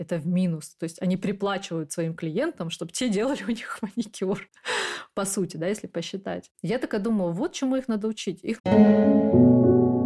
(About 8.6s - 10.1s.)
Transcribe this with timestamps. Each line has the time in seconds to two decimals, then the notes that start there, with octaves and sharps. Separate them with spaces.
8.66 F#3
8.71 G#3 A3
9.02 C#4
9.33 B2
9.63 F#4